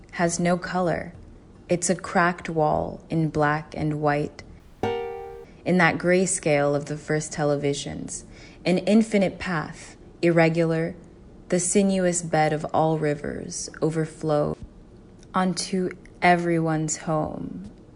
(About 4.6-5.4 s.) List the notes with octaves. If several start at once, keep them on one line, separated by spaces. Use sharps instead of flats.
G4 A#4 F#5 G5 A5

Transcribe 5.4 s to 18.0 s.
in that grayscale of the first televisions, an infinite path, irregular, the sinuous bed of all rivers overflow onto everyone's home